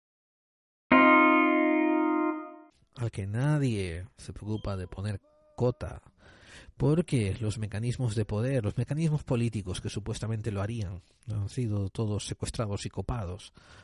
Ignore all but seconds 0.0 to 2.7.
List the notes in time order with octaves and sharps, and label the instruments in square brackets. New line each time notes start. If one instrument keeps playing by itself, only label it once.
[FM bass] C4 [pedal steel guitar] D#4 F4